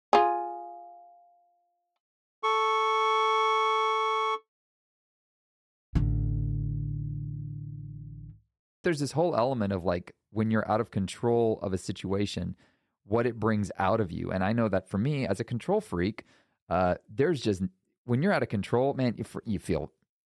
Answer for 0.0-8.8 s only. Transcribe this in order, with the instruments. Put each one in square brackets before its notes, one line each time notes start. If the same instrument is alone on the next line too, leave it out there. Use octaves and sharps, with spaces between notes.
[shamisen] F4 G#4
[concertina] A4 C#6
[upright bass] A1 D3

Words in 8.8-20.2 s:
there's this whole element of like when you're out of control of a situation, what it brings out of you. And I know that for me as a control freak, uh, there's just, when you're out of control, man, you, you feel